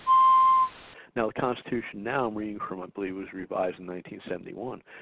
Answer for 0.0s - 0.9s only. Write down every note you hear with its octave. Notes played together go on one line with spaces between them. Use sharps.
C6